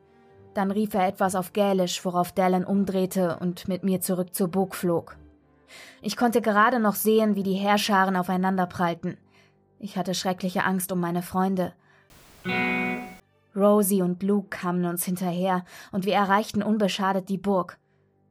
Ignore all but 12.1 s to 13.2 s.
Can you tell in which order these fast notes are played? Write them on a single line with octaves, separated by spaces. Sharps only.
F#3 B3 G#3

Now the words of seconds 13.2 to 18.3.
Rosie und Luke kamen uns hinterher, und wir erreichten unbeschadet die Burg.